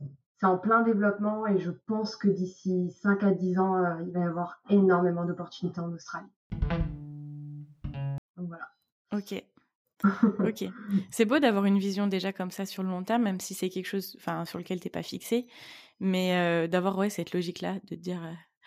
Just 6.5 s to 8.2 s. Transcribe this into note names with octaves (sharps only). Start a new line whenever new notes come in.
E3
D3
E3
D3
D3
C#3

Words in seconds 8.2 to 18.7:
Donc voilà. Ok. ok. C'est beau d'avoir une vision déjà comme ça sur le long terme, même si c'est quelque chose, enfin, sur lequel t'es pas fixé, mais euh, d'avoir ouais cette logique-là, de dire, euh,